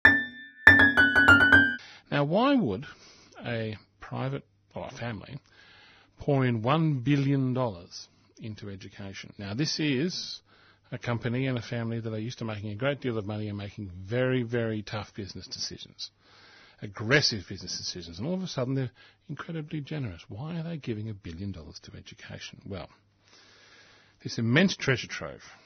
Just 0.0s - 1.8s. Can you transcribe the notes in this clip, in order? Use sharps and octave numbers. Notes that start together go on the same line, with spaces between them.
A6
A6
G#6
F#6
F#6
F6
F#6
G6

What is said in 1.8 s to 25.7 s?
Now, why would a private or a family pour in $1 billion into education? Now, this is a company and a family that are used to making a great deal of money and making very, very tough business decisions. Aggressive business decisions. And all of a sudden they're incredibly generous. Why are they giving a billion dollars to education? Well, this immense treasure trove